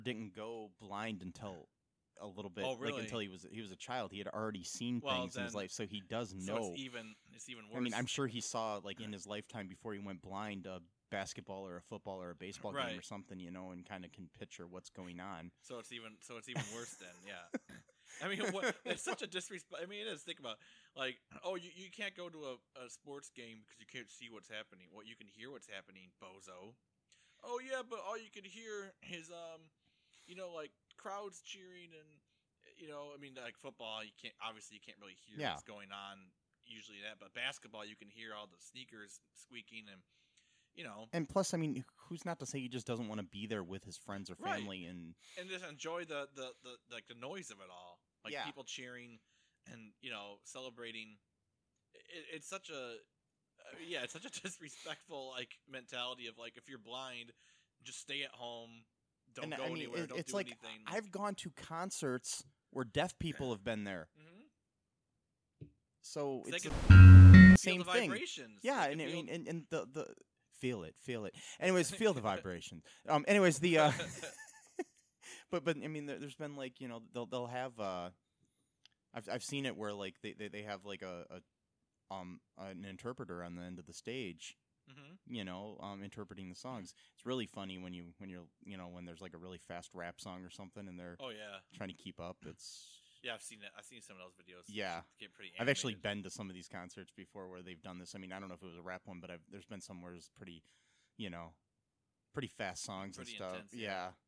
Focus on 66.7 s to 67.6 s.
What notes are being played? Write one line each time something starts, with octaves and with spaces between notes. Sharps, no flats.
F#2
F#3